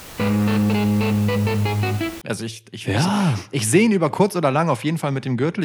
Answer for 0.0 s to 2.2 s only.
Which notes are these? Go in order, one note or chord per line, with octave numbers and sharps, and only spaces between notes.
G#2 G#3 B4
A4
A4
G#4
A4
B4
A4
G#4
F#4
E4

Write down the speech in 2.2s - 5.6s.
Also ich, ich, Ja. ich, ich sehe ihn über kurz oder lang auf jeden Fall mit dem Gürtel.